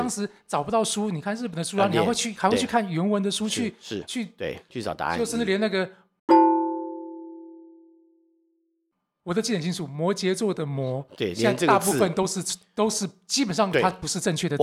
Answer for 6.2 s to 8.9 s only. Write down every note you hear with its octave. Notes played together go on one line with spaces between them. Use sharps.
E4 F#4 C5 A5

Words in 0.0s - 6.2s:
当时找不到书，你看日本的书啊，你还会去还会去看原文的书去是。去，对，去找答案，就甚至连那个。